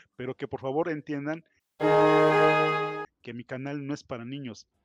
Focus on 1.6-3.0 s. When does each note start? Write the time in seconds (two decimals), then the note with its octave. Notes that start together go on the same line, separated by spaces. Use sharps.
1.81 D#3 G#4
2.31 G#4